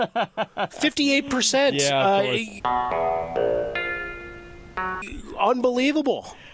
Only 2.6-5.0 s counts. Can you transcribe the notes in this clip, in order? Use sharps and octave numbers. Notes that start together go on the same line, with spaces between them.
B2
E2
A#1
F4
F#3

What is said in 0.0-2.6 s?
Fifty-eight percent. Uh,